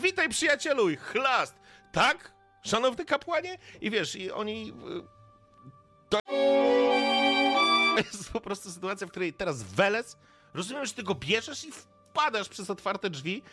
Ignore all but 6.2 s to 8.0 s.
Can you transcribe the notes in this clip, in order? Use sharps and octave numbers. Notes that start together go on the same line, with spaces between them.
A#3 C#4 G4 C#5
B4
G5
A#3 E4 G4 D6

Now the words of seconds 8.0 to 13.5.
jest po prostu sytuacja, w której teraz Weles, rozumiem, że ty go bierzesz i wpadasz przez otwarte drzwi,